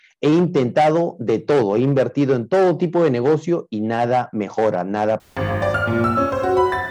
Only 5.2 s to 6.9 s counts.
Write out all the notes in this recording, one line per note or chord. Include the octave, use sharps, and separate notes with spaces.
G#1
G#1
D5
F6
A#2
E6
C#4
C5
F#4
B5
A6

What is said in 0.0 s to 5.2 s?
he intentado de todo, he invertido en todo tipo de negocio y nada mejora, nada